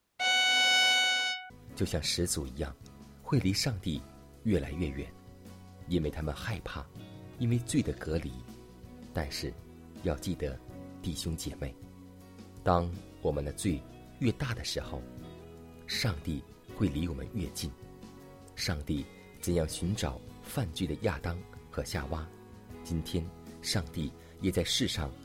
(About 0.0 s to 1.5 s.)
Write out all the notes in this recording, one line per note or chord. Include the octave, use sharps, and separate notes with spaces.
F#5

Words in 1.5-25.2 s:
就像始祖一样，会离上帝越来越远，因为他们害怕，因为罪的隔离。但是要记得，弟兄姐妹，当我们的罪越大的时候，上帝会离我们越近。上帝怎样寻找犯罪的亚当和夏娃，今天上帝也在世上